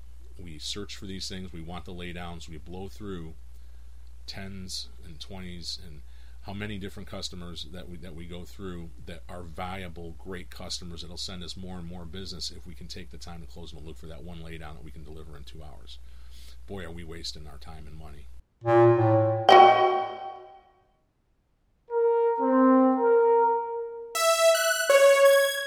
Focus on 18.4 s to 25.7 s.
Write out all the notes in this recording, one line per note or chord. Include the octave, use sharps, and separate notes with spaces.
A#2
A2
F#4 D#5 G5
A#4
C4
A#4
E5
F#6
C#5
G#6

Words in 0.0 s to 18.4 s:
we search for these things. We want the laydowns. We blow through tens and twenties and how many different customers that we that we go through that are valuable, great customers that'll send us more and more business if we can take the time to close them and look for that one laydown that we can deliver in two hours. Boy, are we wasting our time and money.